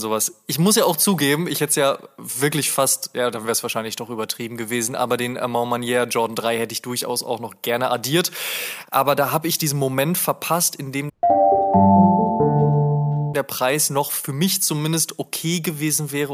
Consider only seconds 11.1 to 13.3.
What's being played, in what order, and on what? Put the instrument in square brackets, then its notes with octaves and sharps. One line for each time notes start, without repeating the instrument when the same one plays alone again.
[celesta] F5
[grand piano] D4 [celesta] D5 G5
[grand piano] G4
[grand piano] G2 [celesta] F5 A5
[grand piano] F3
A3
D3
D3